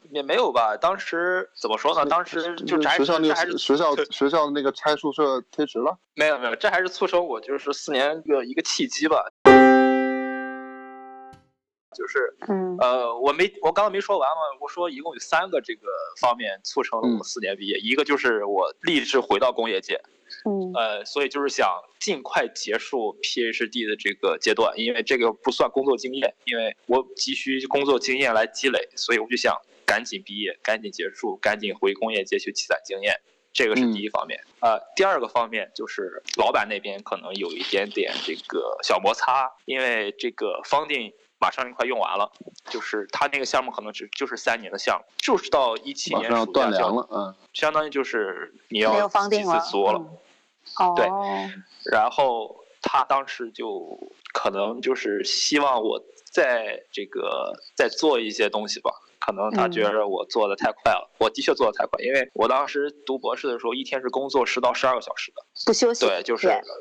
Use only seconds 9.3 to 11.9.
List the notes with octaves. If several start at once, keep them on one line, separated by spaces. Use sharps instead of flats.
C4 G4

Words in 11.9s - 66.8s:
就是呃，我没我刚刚没说完嘛。我说一共有三个这个方面促成了我四年毕业，一个就是我立志回到工业界。嗯，呃，所以就是想尽快结束 PhD 的这个阶段，因为这个不算工作经验，因为我急需工作经验来积累，所以我就想 赶紧毕业，赶紧结束，赶紧回工业界去积攒经验，这个是第一方面。呃，第二个方面就是老板那边可能有一点点这个小摩擦，因为这个方定马上就快用完了，就是他那个项目可能只就是三年的项目，就是到一七年暑假就了，嗯，相当于就是你要集资足了。对，然后他当时就可能就是希望我在这个再做一些东西吧，可能他觉得我做的太快了，我的确做的太快，因为我当时读博士的时候，一天是工作十到十二个小时的，不休息，对，就是